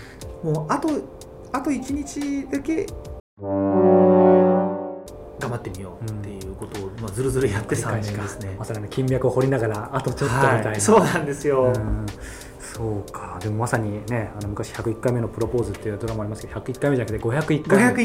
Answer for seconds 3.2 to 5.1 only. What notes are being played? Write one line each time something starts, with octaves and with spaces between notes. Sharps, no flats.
G2 D4
F#3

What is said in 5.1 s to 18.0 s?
頑張ってみようっていうことを、まあ、ずるずるやって3年ですねまさに金脈を掘りながらあとちょっとみたいな、はい、そうなんですよ、そうか。でもまさにねあの昔101回目のプロポーズっていうドラマありますけど101回目じゃなくて501回目。